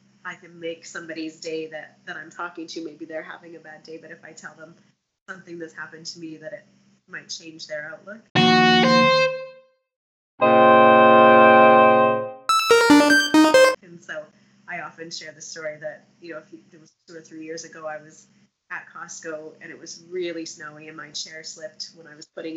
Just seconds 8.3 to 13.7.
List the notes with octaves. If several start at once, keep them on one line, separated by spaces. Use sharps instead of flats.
D#2 D#3 F3 F#4
C5
A#2 C#3 C5 D#5 G5
E6
A#4
D4
G6
D#4
C5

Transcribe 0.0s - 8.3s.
I can make somebody's day that that I'm talking to. Maybe they're having a bad day, but if I tell them something that's happened to me, that it might change their outlook.